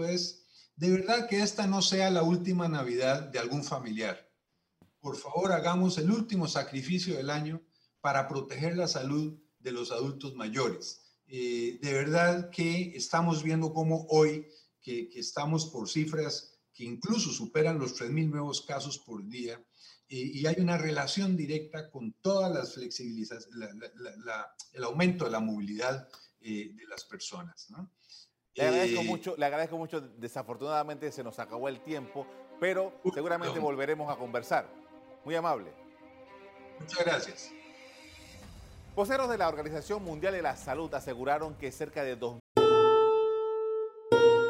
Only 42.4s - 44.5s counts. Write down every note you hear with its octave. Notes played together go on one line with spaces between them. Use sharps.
A4
A#4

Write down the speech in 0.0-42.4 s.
es, de verdad que esta no sea la última Navidad de algún familiar. Por favor, hagamos el último sacrificio del año para proteger la salud de los adultos mayores. Eh, de verdad que estamos viendo cómo hoy, que, estamos por cifras que incluso superan los 3.000 nuevos casos por día, eh, y hay una relación directa con todas las flexibilizaciones, el aumento de la movilidad eh, de las personas. Le agradezco, mucho, le agradezco mucho, desafortunadamente se nos acabó el tiempo, pero seguramente volveremos a conversar. Muy amable. Muchas gracias. Voceros de la Organización Mundial de la Salud aseguraron que cerca de 2